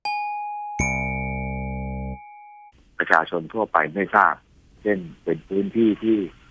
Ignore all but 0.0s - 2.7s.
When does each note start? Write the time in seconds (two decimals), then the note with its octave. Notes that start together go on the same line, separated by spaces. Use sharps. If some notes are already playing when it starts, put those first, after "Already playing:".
0.05 G#5
0.79 C2 C#7 D7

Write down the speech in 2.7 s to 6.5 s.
ประชาชนทั่วไปไม่ทราบเช่นเป็นพื้นที่ที่